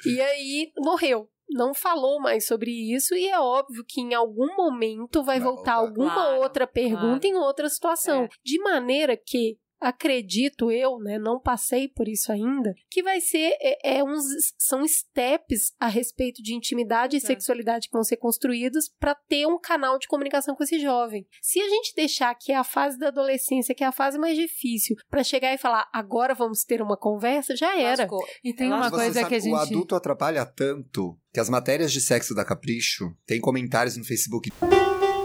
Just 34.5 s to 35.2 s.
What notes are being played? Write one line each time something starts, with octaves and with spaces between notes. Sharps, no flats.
F4
F#4 G4
G4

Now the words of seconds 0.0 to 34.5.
E aí morreu. Não falou mais sobre isso, e é óbvio que em algum momento vai, Vai voltar, voltar. alguma Claro, outra pergunta em outra situação. É. De maneira que, acredito eu, né, não passei por isso ainda, que vai ser, é, é uns, são steps a respeito de intimidade e sexualidade que vão ser construídos para ter um canal de comunicação com esse jovem. Se a gente deixar que é a fase da adolescência, que é a fase mais difícil, para chegar e falar, agora vamos ter uma conversa, já era. E tem Mas uma coisa sabe, que a gente. O adulto atrapalha tanto que as matérias de sexo da Capricho tem comentários no Facebook